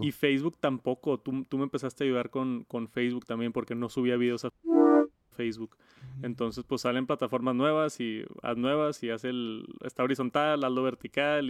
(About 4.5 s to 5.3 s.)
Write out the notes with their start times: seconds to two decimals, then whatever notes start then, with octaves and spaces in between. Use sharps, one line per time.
4.64 E4
4.67 F#4
4.71 D4
4.74 A#4